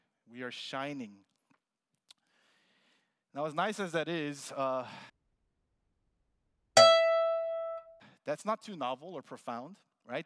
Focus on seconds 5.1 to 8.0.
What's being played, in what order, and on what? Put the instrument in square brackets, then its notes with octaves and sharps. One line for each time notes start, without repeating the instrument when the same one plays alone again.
[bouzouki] E5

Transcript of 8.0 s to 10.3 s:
that's not too novel or profound, right?